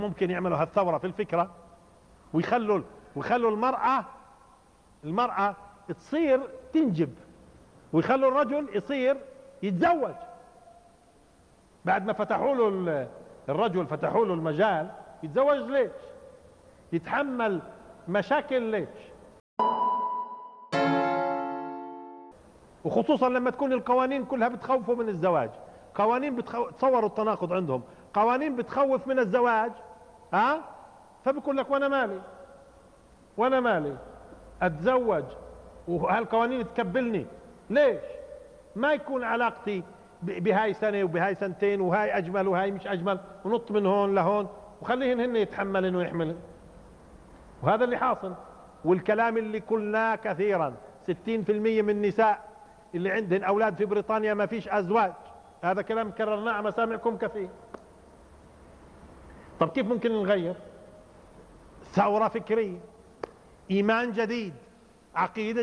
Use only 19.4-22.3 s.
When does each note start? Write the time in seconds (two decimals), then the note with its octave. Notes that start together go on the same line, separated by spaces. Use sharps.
19.59 B5
20.72 C#4 F4 A4